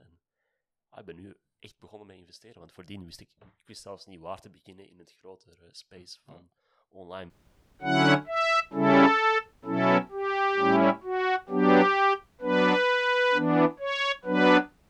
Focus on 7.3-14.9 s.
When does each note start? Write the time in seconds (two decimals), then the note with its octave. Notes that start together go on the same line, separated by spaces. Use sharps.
7.82 D3 F#3 C#4 E4 F#5
8.27 E5
8.73 C#3 G3 C#4 E4 A4
9.65 B2 F#3 C#4 E4 A4
10.11 G4
10.57 A2 G3 C#4 E4
11.03 F#4
11.49 F#3 B3 D4 G4
12.41 F#3 B3 D4 B4
13.33 E3 B3 D4
13.80 C#5
14.25 F#3 B3 D4 B4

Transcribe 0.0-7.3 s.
en ah, ik ben nu echt begonnen met investeren, want voordien wist ik, ik wist zelfs niet waar te beginnen in het grotere space van online